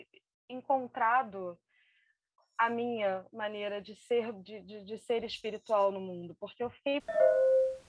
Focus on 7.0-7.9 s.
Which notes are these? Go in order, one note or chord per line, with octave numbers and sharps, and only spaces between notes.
E5
D#5
C5